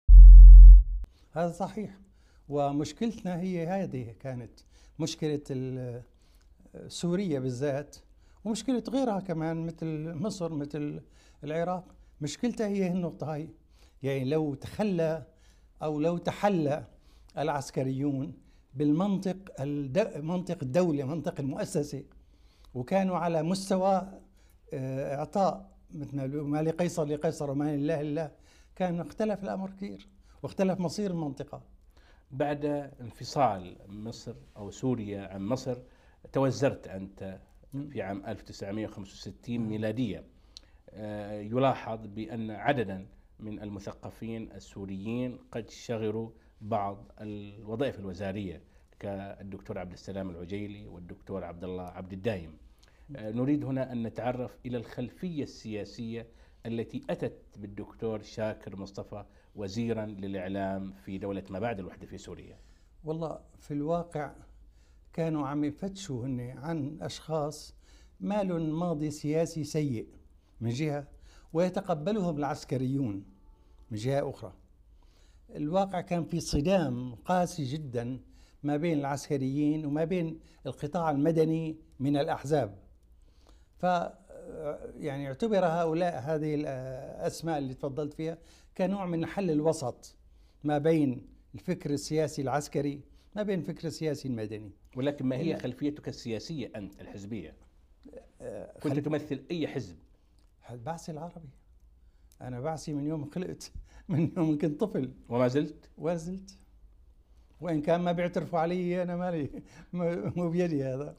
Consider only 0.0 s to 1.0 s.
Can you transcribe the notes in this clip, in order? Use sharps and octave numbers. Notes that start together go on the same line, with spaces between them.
F1